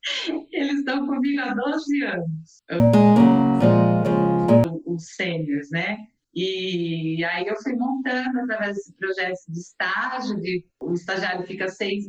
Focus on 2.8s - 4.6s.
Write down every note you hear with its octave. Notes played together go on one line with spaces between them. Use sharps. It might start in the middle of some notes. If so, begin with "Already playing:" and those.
Already playing: A#2
G#3
C#3 F#3 A#3
A#2 F3 G#3
C#3 F3 G#3
A#2 G#3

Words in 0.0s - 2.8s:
Eles estão comigo há 12 anos,